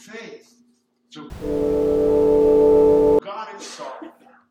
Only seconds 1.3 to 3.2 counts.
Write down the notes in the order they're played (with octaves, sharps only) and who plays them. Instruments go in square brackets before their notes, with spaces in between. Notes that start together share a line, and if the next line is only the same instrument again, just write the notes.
[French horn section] E3 G3 D4 A4